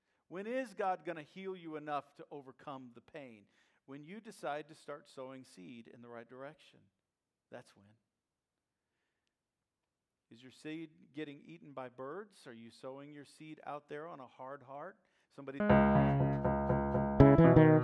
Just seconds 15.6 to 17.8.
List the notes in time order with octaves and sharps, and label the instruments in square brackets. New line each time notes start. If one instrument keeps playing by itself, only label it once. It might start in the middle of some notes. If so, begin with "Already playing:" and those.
Already playing: [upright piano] G#3
C#2
C#3
C#2
C#2
C#2
C#2
[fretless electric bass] C#3 [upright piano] E4
[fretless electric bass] E3
[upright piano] B2
[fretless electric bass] D#3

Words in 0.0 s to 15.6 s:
When is God going to heal you enough to overcome the pain? When you decide to start sowing seed in the right direction. That's when. Is your seed getting eaten by birds? Are you sowing your seed out there on a hard heart? Somebody